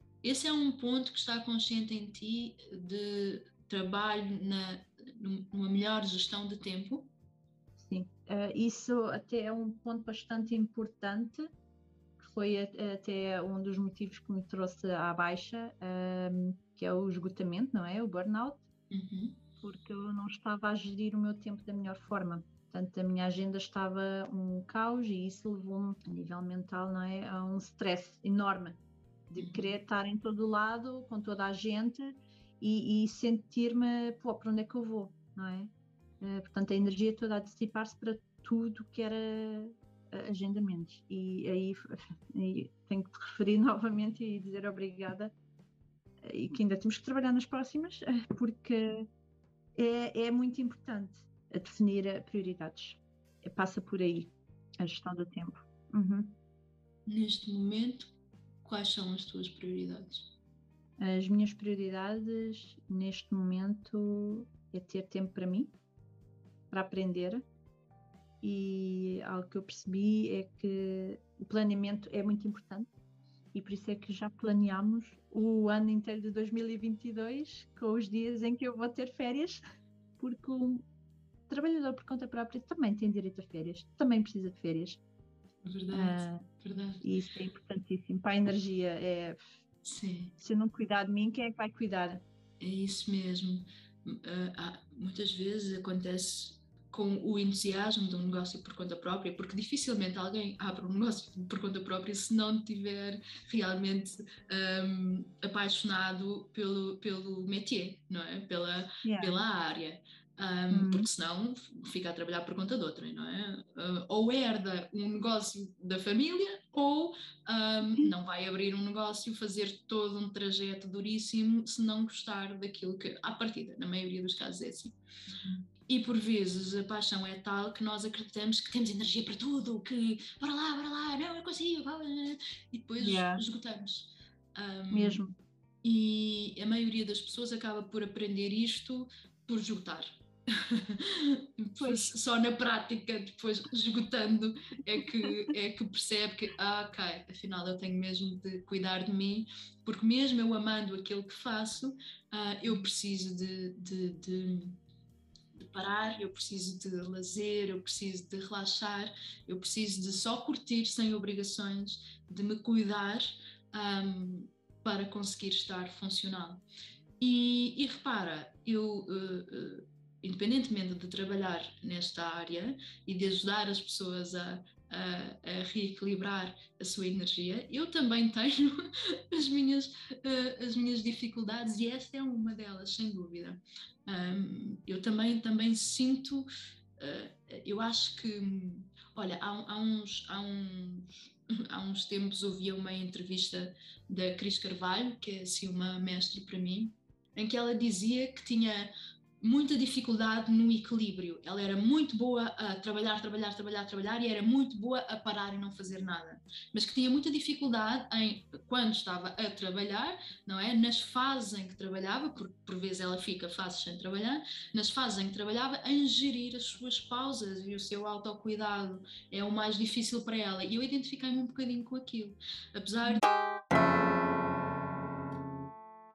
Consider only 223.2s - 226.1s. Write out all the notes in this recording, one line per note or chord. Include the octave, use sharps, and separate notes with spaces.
G#3 G4
F#1 F2 C#3 F3 A3 B6